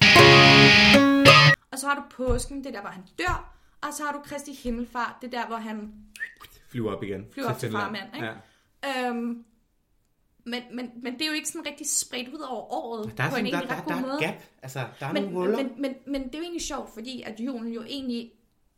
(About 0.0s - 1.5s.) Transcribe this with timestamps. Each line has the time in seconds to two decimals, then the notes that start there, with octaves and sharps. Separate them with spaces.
0.02 G#3 G4
0.16 C#3 F4
0.94 C#4
1.26 D3 C#5 D#5